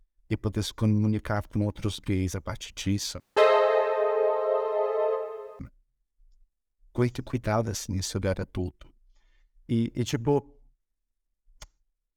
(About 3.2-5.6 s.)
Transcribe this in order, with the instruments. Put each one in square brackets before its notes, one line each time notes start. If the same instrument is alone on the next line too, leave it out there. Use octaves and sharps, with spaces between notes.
[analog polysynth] G#4 A4 C5 D#5 E5